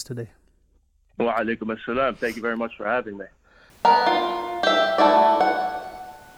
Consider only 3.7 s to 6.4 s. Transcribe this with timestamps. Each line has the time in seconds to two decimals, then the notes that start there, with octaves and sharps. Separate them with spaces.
3.85 B3 A#4
4.06 F4
4.63 G4 E5
4.98 A3 E4 F#4 D5
5.40 F#5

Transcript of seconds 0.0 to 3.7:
today. Wa alaikum assalam. Thank you very much for having me.